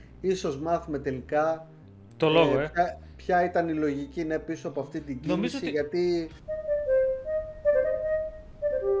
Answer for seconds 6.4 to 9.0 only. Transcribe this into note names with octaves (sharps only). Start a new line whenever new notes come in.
D#5
D5
C5
D#5
D5
C5
D#5
D#5
D5
C5
G4